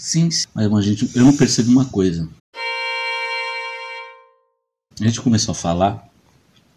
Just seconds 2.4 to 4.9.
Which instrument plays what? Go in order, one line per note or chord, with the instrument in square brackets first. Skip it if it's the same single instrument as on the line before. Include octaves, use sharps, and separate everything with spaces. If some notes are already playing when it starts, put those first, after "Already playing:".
[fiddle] A#4 C5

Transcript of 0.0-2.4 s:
Sim, sim. Mas a gente, eu não percebi uma coisa.